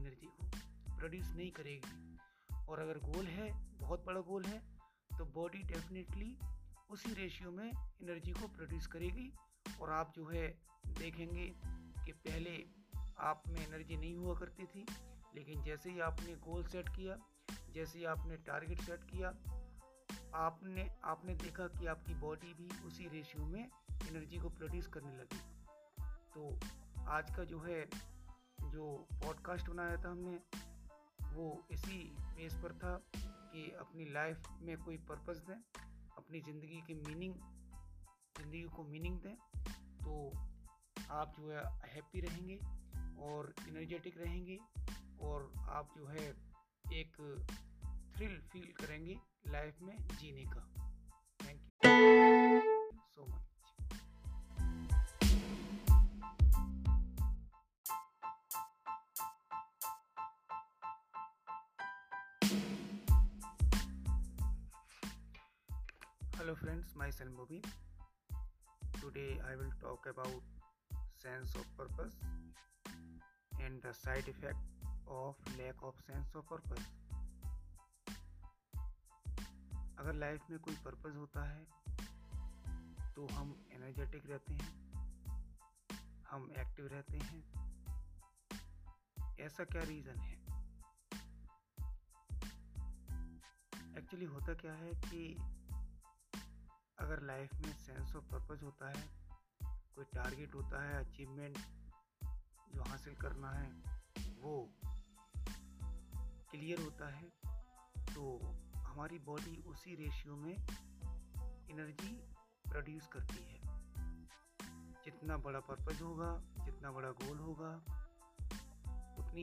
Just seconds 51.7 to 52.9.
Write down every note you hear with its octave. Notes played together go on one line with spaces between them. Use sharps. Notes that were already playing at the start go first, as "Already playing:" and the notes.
B3 A4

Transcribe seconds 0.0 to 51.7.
एनर्जी को प्रोड्यूस नहीं करेगी। और अगर गोल है, बहुत बड़ा गोल है तो बॉडी डेफिनेटली उसी रेशियो में एनर्जी को प्रोड्यूस करेगी। और आप जो है देखेंगे कि पहले आप में एनर्जी नहीं हुआ करती थी, लेकिन जैसे ही आपने गोल सेट किया, जैसे ही आपने टारगेट सेट किया, आपने आपने देखा कि आपकी बॉडी भी उसी रेशियो में एनर्जी को प्रोड्यूस करने लगी। तो आज का जो है, जो पॉडकास्ट बनाया था हमने, वो इसी बेस पर था कि अपनी लाइफ में कोई पर्पस दें, अपनी ज़िंदगी की मीनिंग ज़िंदगी को मीनिंग दें तो आप जो है हैप्पी रहेंगे और इनर्जेटिक रहेंगे और आप जो है एक थ्रिल फील करेंगे लाइफ में जीने का। Thank